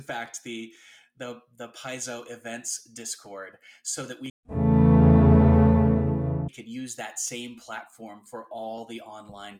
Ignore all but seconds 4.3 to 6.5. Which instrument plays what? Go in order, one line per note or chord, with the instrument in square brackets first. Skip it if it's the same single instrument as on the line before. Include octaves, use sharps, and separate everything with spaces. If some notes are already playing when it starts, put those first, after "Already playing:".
[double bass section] E2 C#3 E3 A3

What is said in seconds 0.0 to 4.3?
fact the the the Paizo events Discord, so that we